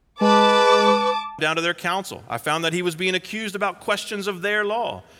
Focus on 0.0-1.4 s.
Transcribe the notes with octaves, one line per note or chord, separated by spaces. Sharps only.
G#3 B4 A5 D6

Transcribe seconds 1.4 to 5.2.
down to their council. I found that he was being accused about questions of their law,